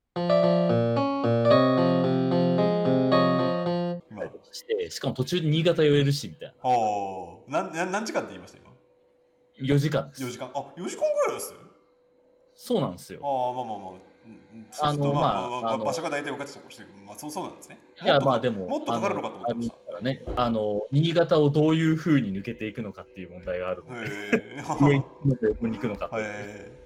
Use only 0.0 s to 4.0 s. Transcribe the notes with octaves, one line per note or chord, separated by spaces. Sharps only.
F3
D5 E5
F3
A#2
C#4
A#2
D5
C3 C#5 D#5
F3
C3
F3
G#3
C3
F3 C#5 D#5
F3
F3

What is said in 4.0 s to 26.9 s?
今。あして、しかも途中で新潟寄れるし、みたいな。あ。なんな何時間って言いました今？4時間です。4時間。あ、4時間ぐらいです？そうなんですよ。ああ、まあまあまあ。うんあのまあまあ場所が大体分かってたとしてまあそうそうなんですね。いや、まあでも、もっとかかるのかと思ってましあのあのね、あの、新潟をどういう風に抜けていくのかっていう問題があるのた。で。上に行くのか。